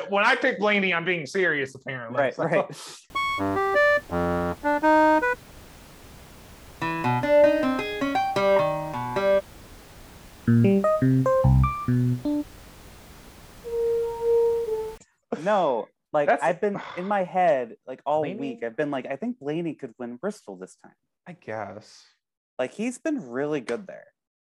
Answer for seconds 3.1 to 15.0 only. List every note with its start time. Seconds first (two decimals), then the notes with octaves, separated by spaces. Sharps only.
3.15 C#6
3.39 G2
3.55 G4
3.75 D5
4.10 F2
4.64 D4
4.83 D#4
5.22 B4
6.81 E3
7.04 B2
7.23 D4
7.44 D#4
7.63 C4
7.79 G#4
8.01 C#4
8.15 G5
8.36 G3
8.59 D#3
8.93 B2
9.16 G3
10.48 A#2
10.64 G3
10.84 D#5
11.02 C3
11.26 C5
11.44 C2
11.64 D6
11.88 B2
12.25 D4
13.66 A#4
14.66 A4